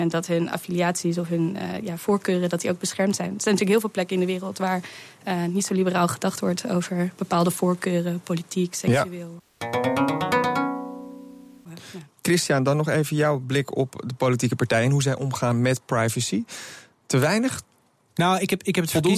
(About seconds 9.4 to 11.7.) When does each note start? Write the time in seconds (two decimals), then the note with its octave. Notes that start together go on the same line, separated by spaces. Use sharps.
9.61 A#2
9.73 B2
9.84 C3
9.97 C#3
10.08 D#3
10.21 F#3
10.32 B3
10.44 B3
10.55 C#4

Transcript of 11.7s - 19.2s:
Ja. Ja. Christian, dan nog even jouw blik op de politieke partijen en hoe zij omgaan met privacy. Te weinig, nou, ik heb, ik heb het Voldoende?